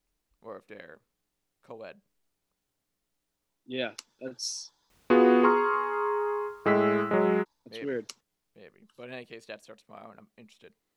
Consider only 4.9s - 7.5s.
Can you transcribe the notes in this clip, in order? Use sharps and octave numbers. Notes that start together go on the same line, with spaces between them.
B3 F4 F#4 G#4
G#4 A#5 C6 C#6 F6
A2 G#3 E6 B6
F#3 G#3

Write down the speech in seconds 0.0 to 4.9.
or if they're co-ed. Yeah, that's